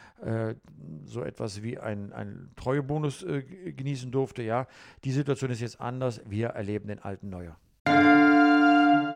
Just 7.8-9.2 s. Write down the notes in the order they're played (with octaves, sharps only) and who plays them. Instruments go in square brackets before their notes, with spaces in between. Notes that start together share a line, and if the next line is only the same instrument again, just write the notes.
[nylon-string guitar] D3 [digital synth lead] F5